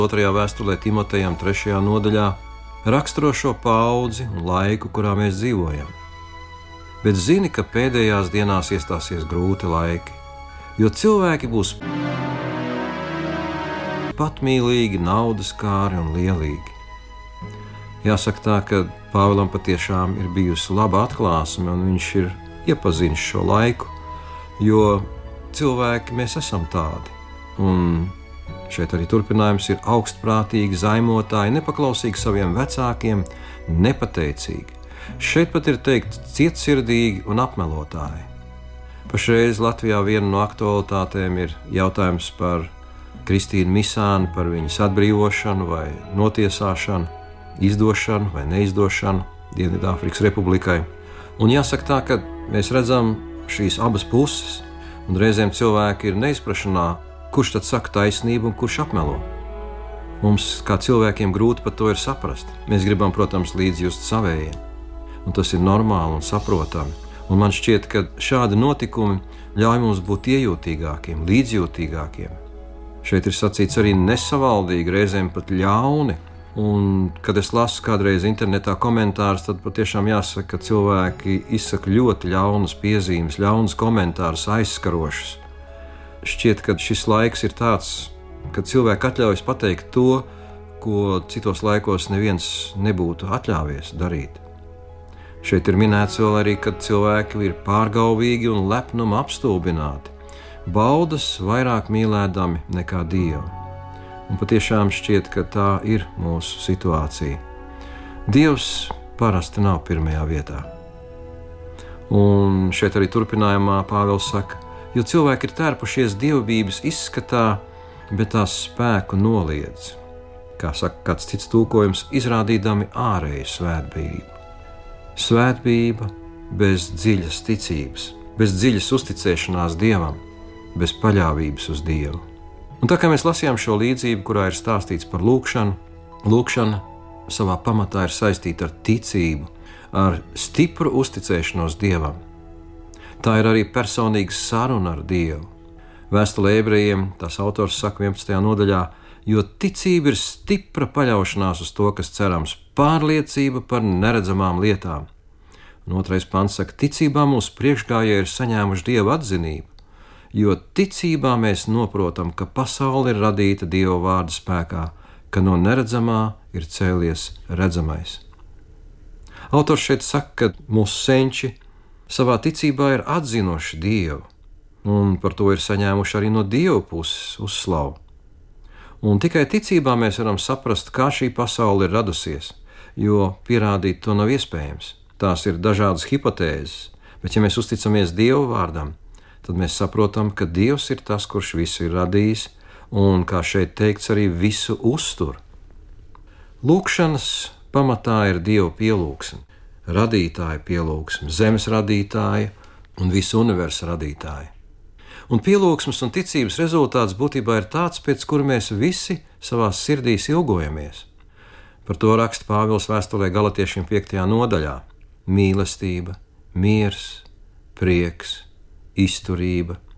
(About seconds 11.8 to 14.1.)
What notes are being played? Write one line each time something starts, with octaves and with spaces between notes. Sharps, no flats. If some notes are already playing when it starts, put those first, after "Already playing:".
Already playing: E2 C3 F3 D4
E2 B2 F#3 D#4
E4
D#2 D#3 F#3
D#4
G2 D3 F#3